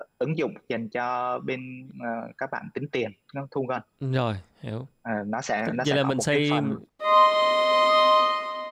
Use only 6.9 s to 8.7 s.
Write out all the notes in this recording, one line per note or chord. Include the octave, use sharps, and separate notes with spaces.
D#5 C6